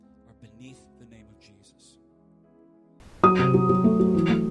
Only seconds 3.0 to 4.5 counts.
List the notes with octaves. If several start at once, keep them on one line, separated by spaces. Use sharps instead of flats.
F#3 D#6
C3
F#3
F#3
A3
F#3
E3
A3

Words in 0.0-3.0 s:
are beneath the name of Jesus.